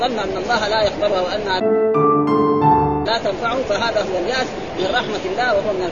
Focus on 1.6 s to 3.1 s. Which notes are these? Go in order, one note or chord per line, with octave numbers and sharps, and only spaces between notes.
A3 E5
D3 D6
A3 C6
D2 A5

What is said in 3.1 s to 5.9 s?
لا تنفعه فهذا هو اليأس من رحمة الله وهو من